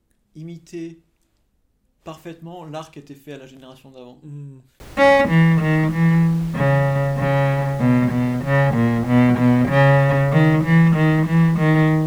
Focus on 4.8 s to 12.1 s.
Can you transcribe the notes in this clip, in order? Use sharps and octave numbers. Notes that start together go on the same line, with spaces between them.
C#4
E3
D#3
E3
C#3
C#3
B2
B2
C#3
A#2
B2
B2
C#3
D#3
E3
D#3
E3
D#3